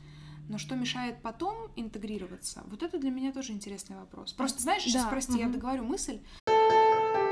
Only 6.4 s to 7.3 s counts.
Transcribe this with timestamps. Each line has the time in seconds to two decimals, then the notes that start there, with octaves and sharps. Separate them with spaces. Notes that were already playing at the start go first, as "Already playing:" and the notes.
6.47 A4
6.70 A4
6.92 A4
7.14 G4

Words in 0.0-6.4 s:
но что мешает потом интегрироваться? Вот это для меня тоже интересный вопрос. Просто, знаешь, сейчас, да. прости, угу. я договорю мысль.